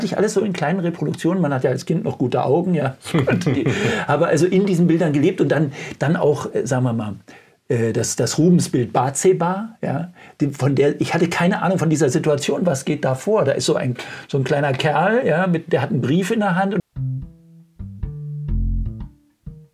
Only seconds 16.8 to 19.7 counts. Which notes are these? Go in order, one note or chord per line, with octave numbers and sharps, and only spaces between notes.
C3
E3
G2
D3
F1
A2
D4
D#3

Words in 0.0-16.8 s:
ich alles so in kleinen Reproduktionen. Man hat ja als Kind noch gute Augen, ja. aber also in diesen Bildern gelebt und dann, dann auch, äh, sagen wir mal, das, das Rubensbild Batseba, ja, von der ich hatte keine Ahnung von dieser Situation, was geht da vor. Da ist so ein, so ein kleiner Kerl, ja, mit, der hat einen Brief in der Hand und